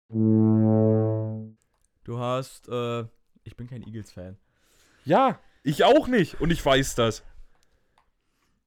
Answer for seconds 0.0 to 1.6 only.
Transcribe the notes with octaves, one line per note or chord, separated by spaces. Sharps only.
A2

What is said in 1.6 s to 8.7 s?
Du hast. Äh, ich bin kein Eagles-Fan. Ja, ich auch nicht. Und ich weiß das.